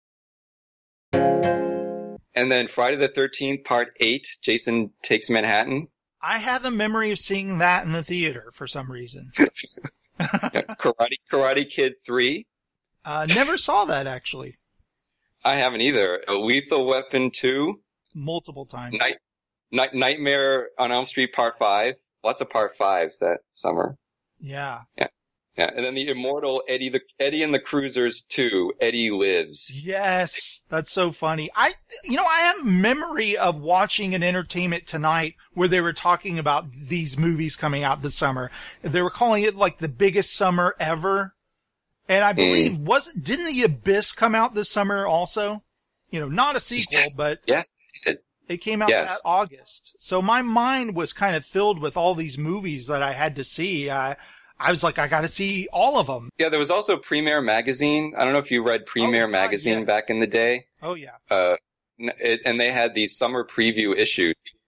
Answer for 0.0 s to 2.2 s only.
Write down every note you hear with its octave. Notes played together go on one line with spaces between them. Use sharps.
C#3 F3 G#3
G#3 F4 C5